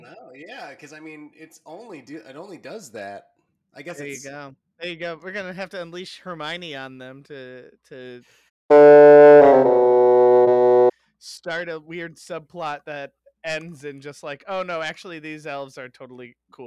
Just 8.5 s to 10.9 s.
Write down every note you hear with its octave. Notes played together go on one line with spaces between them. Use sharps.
D3
C#3
C3
B2
B2